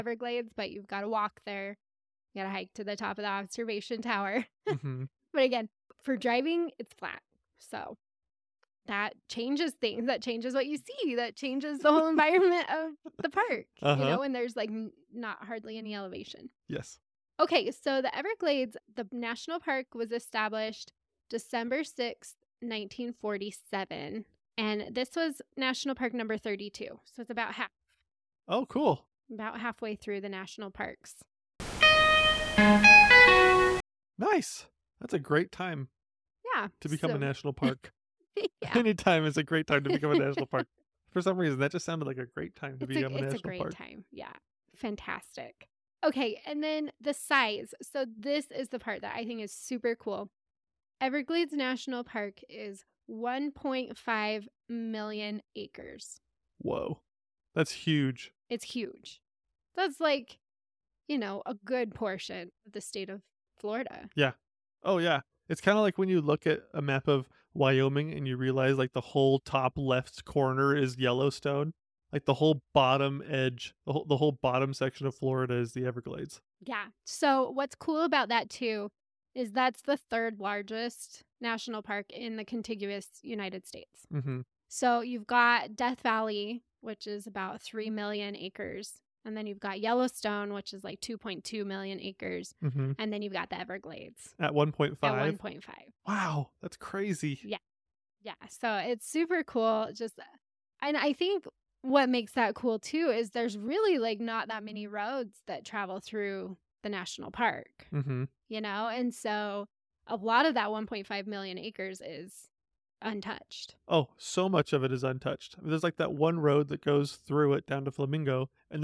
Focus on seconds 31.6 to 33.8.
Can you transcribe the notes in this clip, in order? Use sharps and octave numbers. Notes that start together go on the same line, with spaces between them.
D#5
G#3
G#5
B4
F#4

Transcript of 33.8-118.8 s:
Nice. That's a great time Yeah. to become a national park. yeah. Anytime is a great time to become a national park. For some reason, that just sounded like a great time to It's, a, become a, it's national a great park. time. Yeah. Fantastic. Okay. And then the size. So, this is the part that I think is super cool. Everglades National Park is 1.5 million acres. Whoa. That's huge. It's huge. That's like, you know, a good portion of the state of Florida. Yeah. Oh, yeah. It's kind of like when you look at a map of Wyoming and you realize like the whole top left corner is Yellowstone. Like the whole bottom edge, the whole, the whole bottom section of Florida is the Everglades. Yeah. So, what's cool about that too is that's the third largest national park in the contiguous United States. Mm-hmm. So, you've got Death Valley, which is about 3 million acres. And then you've got Yellowstone, which is like 2.2 million acres. Mm-hmm. And then you've got the Everglades At 1.5. at 1.5. Wow. That's crazy. Yeah. Yeah. So it's super cool. Just, and I think what makes that cool too is there's really like not that many roads that travel through the national park, Mm-hmm. you know? And so a lot of that 1.5 million acres is untouched. Oh, so much of it is untouched. I mean, there's like that one road that goes through it down to Flamingo, and